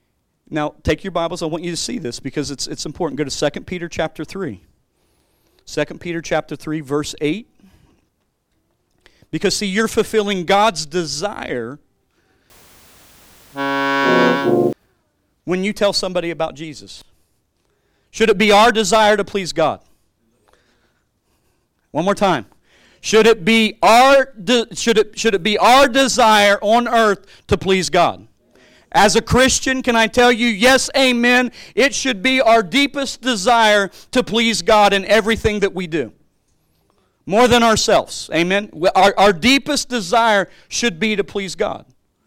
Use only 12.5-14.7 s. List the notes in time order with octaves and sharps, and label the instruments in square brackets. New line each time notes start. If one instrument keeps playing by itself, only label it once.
[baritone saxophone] C#3
[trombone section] F2 B2
D2 B2 F4